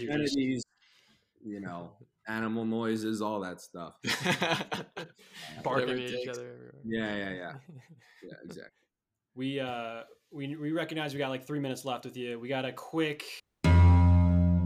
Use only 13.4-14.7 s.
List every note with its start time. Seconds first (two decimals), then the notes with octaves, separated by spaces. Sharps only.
13.64 F2